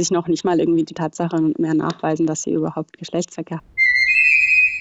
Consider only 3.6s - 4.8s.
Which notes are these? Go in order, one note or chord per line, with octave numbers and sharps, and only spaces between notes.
C7
B6
C7
D#7
E7
D#7
D7
D#7